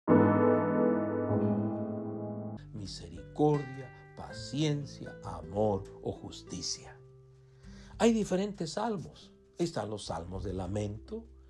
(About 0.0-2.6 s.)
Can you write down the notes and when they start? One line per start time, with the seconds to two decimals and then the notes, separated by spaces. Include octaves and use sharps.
0.07 G#2 E3 B3 D4 A4
1.29 A2 G#3 C4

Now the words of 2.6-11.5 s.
misericordia, paciencia, amor o justicia. Hay diferentes salmos. Están los salmos de lamento,